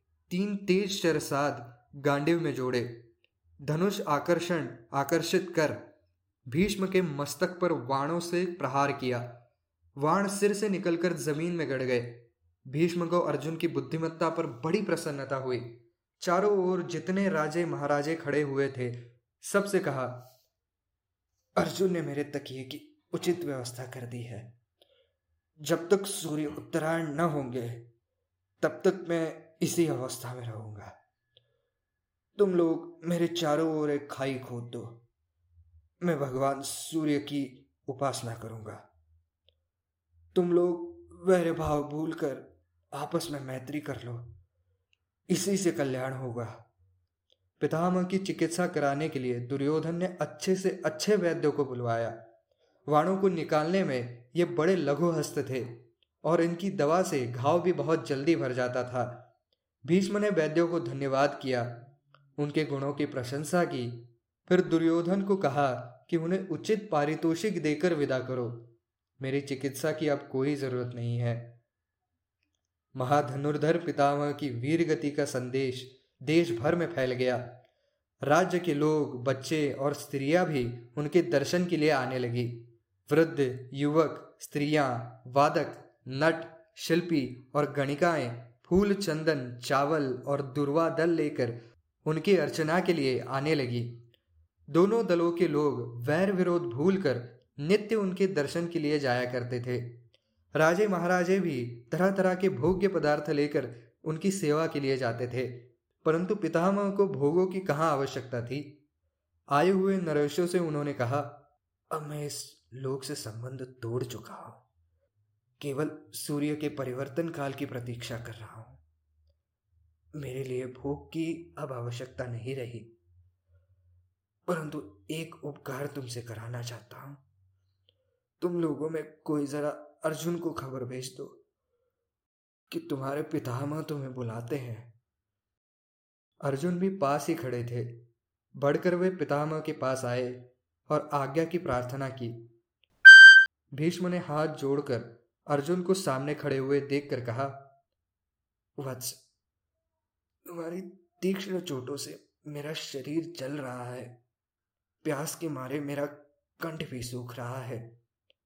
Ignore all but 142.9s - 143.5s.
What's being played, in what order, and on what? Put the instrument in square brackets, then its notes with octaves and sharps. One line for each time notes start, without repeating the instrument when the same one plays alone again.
[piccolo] G6